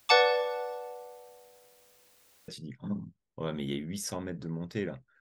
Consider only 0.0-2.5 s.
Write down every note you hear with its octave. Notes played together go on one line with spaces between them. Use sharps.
B4 D5 F#5 A5 D6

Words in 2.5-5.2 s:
Tu dis, Oh, ouais, mais il y a 800 mètres de montée là.